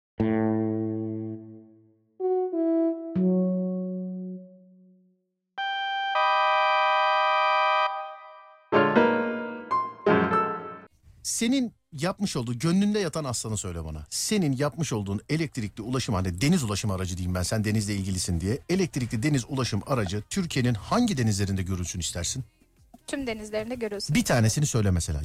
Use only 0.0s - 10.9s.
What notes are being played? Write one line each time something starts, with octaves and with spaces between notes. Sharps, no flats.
A2
F#4
E4
F#3
G5
D#5 G5 B5 D6
D3 G#3 F4 C#5 F6
A#3 D#4 B4
C6
F#2 F3 G#3
A4 E6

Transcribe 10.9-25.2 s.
senin yapmış olduğu gönlünde yatan aslanı söyle bana. Senin yapmış olduğun elektrikli ulaşım hani deniz ulaşım aracı diyeyim ben sen denizle ilgilisin diye. Elektrikli deniz ulaşım aracı Türkiye'nin hangi denizlerinde görülsün istersin? Tüm denizlerinde görüyorsunuz. Bir tanesini söyle mesela.